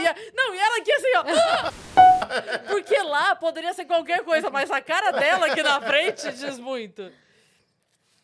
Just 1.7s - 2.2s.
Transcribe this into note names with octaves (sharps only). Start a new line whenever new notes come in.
F#5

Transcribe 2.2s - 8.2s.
Porque lá poderia ser qualquer coisa, mas a cara dela aqui na frente diz muito.